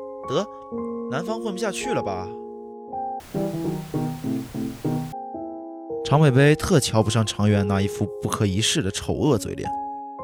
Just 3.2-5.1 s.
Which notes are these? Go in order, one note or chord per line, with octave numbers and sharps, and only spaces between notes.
E3 G3
E3
D#3 F#3
B2 D#3
A2 C3
A2 C3
B2 D#3